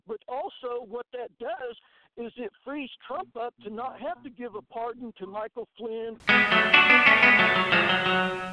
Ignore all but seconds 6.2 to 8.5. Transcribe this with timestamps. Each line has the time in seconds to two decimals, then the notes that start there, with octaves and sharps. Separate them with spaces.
6.29 G#3 B3
6.52 F#3 A3
6.74 D4 F#4
6.90 B3 D4
7.06 A3 C#4
7.23 G#3 B3
7.39 F#3 A3
7.56 F#3
7.72 F3 G#3
7.89 F#3
8.06 F#3